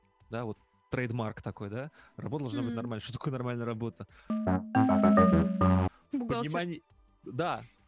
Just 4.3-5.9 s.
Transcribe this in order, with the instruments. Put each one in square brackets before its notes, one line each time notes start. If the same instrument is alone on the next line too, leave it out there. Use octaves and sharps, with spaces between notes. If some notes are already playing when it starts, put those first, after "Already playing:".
Already playing: [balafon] A3
[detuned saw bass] F#2
[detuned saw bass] A2 [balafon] C4
[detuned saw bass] F#2 [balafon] G#3
[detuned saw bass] F#2 [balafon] G#3
[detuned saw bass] F#2 [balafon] F#3
[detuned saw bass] E2
[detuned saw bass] F#2 [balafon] F#3